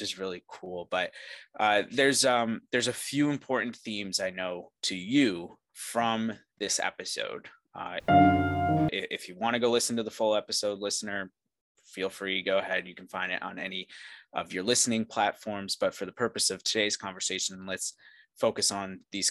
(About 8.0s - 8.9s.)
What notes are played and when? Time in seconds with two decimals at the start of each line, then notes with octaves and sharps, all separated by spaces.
8.08 F#2 D3 F5
8.68 D#3